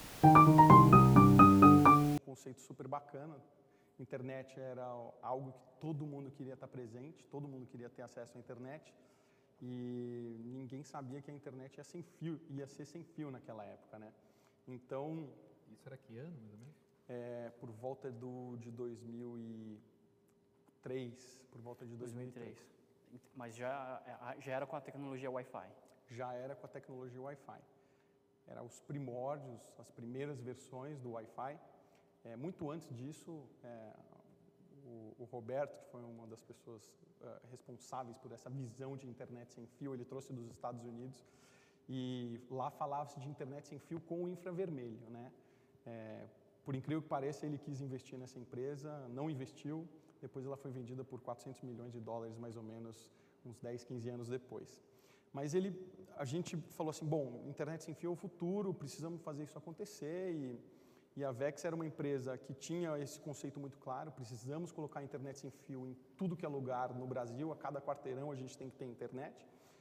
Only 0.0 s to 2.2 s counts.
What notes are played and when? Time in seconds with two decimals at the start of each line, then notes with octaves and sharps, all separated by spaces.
0.23 D#3 G5
0.35 D6
0.47 D#3
0.58 A#5
0.70 C2 C6
0.93 C2 D#6
1.16 G2 D6
1.39 G2 D#6
1.62 D3 D#6
1.85 D3 D6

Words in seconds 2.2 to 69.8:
conceito super bacana. Internet era algo que todo mundo queria estar presente, todo mundo queria ter acesso à internet e ninguém sabia que a internet ia, sem fio, ia ser sem fio naquela época, né? Então... Isso era que ano, mais ou menos? É, por volta do, de 2003, por volta de 2003. 2003. Mas já, já era com a tecnologia Wi-Fi? Já era com a tecnologia Wi-Fi. Era os primórdios, as primeiras versões do Wi-Fi. É, muito antes disso, é, o, o, Roberto, que foi uma das pessoas uh, responsáveis por essa visão de internet sem fio, ele trouxe dos Estados Unidos e lá falava-se de internet sem fio com infravermelho, né? É, por incrível que pareça, ele quis investir nessa empresa, não investiu, depois ela foi vendida por 400 milhões de dólares, mais ou menos, uns 10, 15 anos depois. Mas ele, a gente falou assim, bom, internet sem fio é o futuro, precisamos fazer isso acontecer e e a Vex era uma empresa que tinha esse conceito muito claro, precisamos colocar internet sem fio em tudo que é lugar no Brasil, a cada quarteirão a gente tem que ter internet.